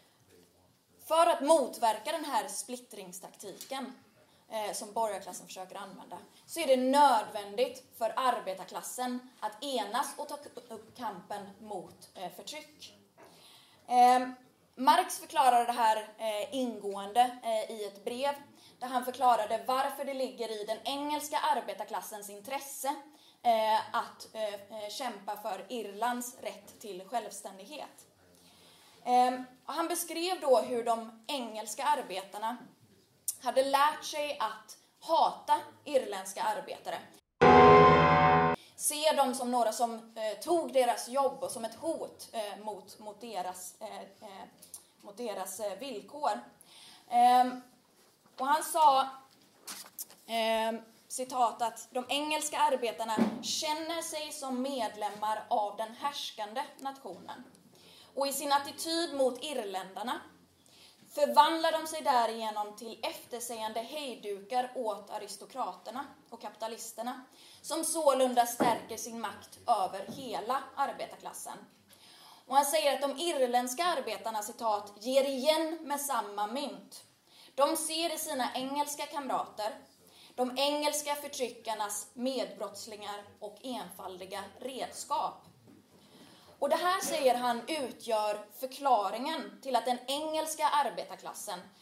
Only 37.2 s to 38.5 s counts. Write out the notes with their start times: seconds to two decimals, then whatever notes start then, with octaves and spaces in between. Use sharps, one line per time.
37.42 G#1 E2 G#4 B4 C6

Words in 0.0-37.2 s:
För att motverka den här splittringstaktiken eh, som borgarklassen försöker använda, så är det nödvändigt för arbetarklassen att enas och ta upp kampen mot förtryck. Marx förklarade det här ingående i ett brev där han förklarade varför det ligger i den engelska arbetarklassens intresse eh, att eh, eh, kämpa för Irlands rätt till självständighet. Ehm, han beskrev då hur de engelska arbetarna hade lärt sig att hata irländska arbetare.